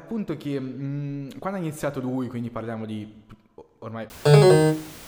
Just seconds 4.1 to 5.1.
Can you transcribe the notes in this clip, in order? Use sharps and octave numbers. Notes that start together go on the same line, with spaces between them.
D3
G#3
F#3
D#3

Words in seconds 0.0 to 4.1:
appunto che mh, mm, quando ha iniziato lui, quindi parliamo di ormai